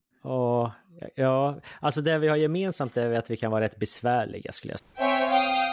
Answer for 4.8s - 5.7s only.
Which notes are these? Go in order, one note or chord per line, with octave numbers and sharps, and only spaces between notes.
C4 C#5 E5 G5 G#5
F5 G5 D#6